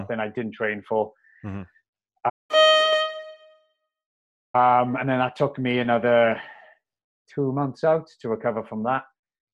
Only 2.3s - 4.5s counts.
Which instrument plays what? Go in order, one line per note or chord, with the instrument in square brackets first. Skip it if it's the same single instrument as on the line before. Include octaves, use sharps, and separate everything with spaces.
[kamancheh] D#5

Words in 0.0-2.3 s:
something I didn't train for. Mm-hmm.